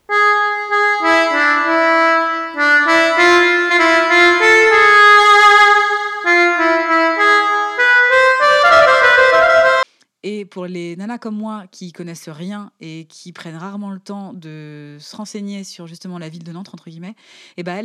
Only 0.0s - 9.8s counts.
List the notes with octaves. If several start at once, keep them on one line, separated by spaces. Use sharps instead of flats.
G#4
G#4
E4
D4
E4
D4
E4
F4
F4
E4
F4
A4
G#4
F4
E4
E4
G#4
B4
C5
D5
F5
E5
D5
C5
B4
C5
E5
F5
E5
C5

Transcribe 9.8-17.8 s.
Et pour les nanas comme moi qui connaissent rien et qui prennent rarement le temps de se renseigner sur justement la ville de Nantes, entre guillemets, et eh ben elle,